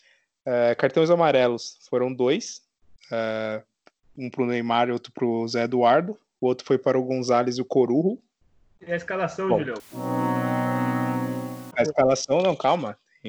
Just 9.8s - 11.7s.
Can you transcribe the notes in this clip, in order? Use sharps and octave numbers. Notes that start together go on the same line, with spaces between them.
B2 F#3 C4 D#4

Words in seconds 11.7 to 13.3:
a escalação, não, calma.